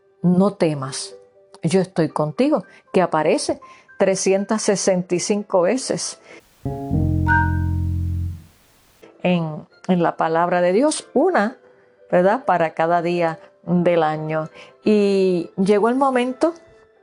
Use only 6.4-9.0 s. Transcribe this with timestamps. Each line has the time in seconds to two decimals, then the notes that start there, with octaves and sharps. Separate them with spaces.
6.66 C#3
6.91 F1 D#3
7.26 A#5 F#6 G6